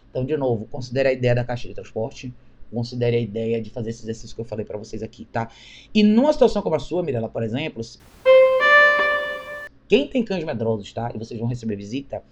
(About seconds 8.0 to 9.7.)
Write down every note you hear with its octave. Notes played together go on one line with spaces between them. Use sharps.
C5
D5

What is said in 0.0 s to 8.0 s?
Então, de novo, considere a ideia da caixa de transporte, considere a ideia de fazer esse exercício que eu falei para vocês aqui, tá? E numa situação como a sua, Mirella, por exemplo,